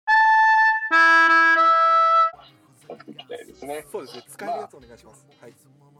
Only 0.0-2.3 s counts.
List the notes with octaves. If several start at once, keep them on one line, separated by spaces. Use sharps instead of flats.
A5
E4
E4
E5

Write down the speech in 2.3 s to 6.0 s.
あやっていきたいですね。そうですね。使えるやつお願いします、はい。